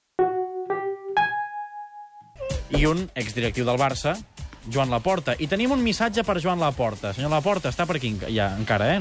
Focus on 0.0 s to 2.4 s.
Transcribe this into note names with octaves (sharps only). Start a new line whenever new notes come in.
F#4
G4
G#5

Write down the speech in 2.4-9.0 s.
i un exdirectiu del Barça, Joan Laporta. I tenim un missatge per Joan Laporta. Senyor Laporta, està per aquí ja, encara, eh?